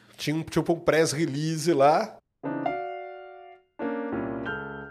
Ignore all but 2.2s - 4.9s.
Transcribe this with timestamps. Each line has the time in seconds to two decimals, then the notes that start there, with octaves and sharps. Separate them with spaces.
2.43 C#3 E3 C4 D4 D#4
2.66 F#4 D5 F5
3.79 A#3 C#4 D4
4.12 C2 A#2 G3 C#4 F4
4.46 C#2 A4 F6 G6 G7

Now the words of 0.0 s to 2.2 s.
Tinha um, tipo um press release lá.